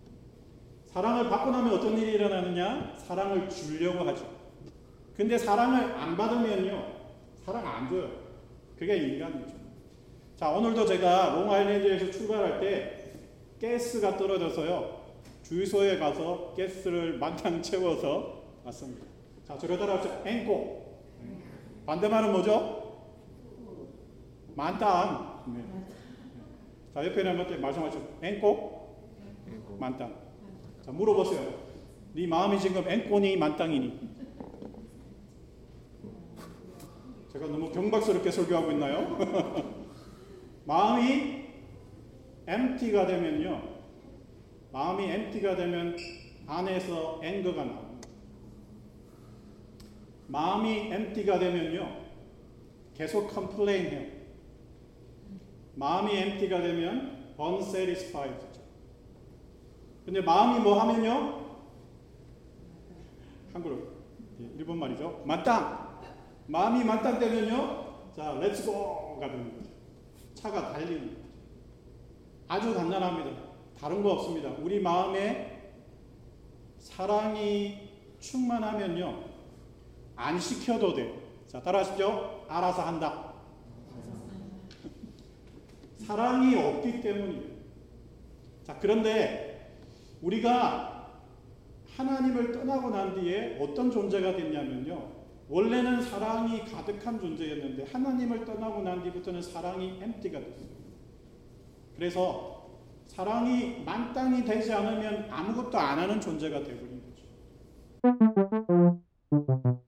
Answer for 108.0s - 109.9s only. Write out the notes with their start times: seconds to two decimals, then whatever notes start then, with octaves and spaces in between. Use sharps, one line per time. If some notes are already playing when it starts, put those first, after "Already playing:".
108.04 B3
108.21 A3
108.36 G3
108.52 A3
108.69 F3
109.32 D3
109.48 C3
109.64 B2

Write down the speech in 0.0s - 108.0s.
사랑을 받고 나면 어떤 일이 일어나느냐? 사랑을 주려고 하죠. 근데 사랑을 안 받으면요. 사랑 안 줘요. 그게 인간이죠. 자, 오늘도 제가 롱아일랜드에서 출발할 때 가스가 떨어져서요. 주유소에 가서 가스를 만땅 채워서 왔습니다. 자, 저를 따라합시다. 앵꼬. 반대말은 뭐죠? 만땅. 네. 자, 옆에 있는 분한테 말씀하시죠. 앵꼬? 만땅. 자, 물어보세요. 네 마음이 지금 앵꼬니 만땅이니? 제가 너무 경박스럽게 설교하고 있나요? 마음이 empty가 되면요. 마음이 empty가 되면 안에서 앵거가 나옵니다. 마음이 empty가 되면요. 계속 complain 해요. 마음이 empty가 되면 unsatisfied죠. 근데 마음이 뭐 하면요? 한글로 예, 일본 말이죠. 만땅. 마음이 만땅 되면요. 자, let's go가 되는 거죠. 차가 달리는. 아주 간단합니다. 다른 거 없습니다. 우리 마음에 사랑이 충만하면요. 안 시켜도 돼요. 자, 따라하십시오. 알아서 한다. 사랑이 없기 때문이에요. 자, 그런데 우리가 하나님을 떠나고 난 뒤에 어떤 존재가 됐냐면요. 원래는 사랑이 가득한 존재였는데 하나님을 떠나고 난 뒤부터는 사랑이 엠티가 됐어요. 그래서 사랑이 만땅이 되지 않으면 아무것도 안 하는 존재가 되어버린 거죠.